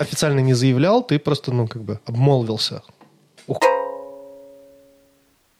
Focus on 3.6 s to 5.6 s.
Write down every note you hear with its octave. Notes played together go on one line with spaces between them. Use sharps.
C#3 B4 C5 A#5